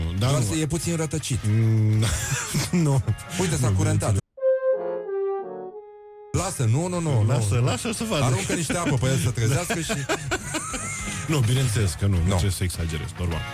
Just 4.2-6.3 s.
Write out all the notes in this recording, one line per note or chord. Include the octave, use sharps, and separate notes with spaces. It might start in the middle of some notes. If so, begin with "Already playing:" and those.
C5
A2 F3 A#3 G#4
G4
D3 F#3 A#3 F#4
G#4